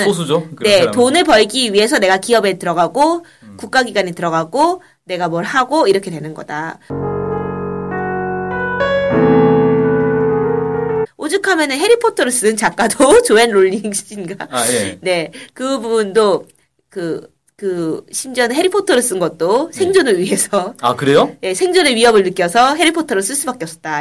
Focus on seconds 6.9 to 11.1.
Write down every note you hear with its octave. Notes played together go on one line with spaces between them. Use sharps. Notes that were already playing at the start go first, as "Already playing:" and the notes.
Already playing: F#1 F#2 C#3
G#4
A4
G#4
F#4
B4
C#5
E2 C3 E3 A3
B4
B4
A4
G#4
A#4
B4
A#4
A4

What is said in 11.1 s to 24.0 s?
오죽하면은 해리포터를 쓴 작가도 조앤 롤링인가? 아 예. 네, 그 부분도 그, 그, 심지어는 해리포터를 쓴 것도 생존을 위해서, 아 그래요? 예, 생존의 위협을 느껴서 해리포터를 쓸 수밖에 없었다.